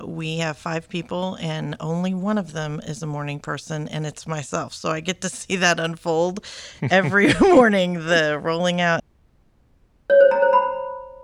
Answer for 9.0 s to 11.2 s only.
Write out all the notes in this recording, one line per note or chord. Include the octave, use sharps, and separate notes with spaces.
C#5
C5
A#5
C5
B5